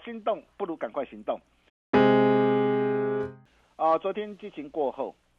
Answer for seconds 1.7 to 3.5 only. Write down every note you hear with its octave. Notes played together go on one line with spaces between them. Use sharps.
C3 G#3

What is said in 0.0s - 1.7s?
心动不如赶快行动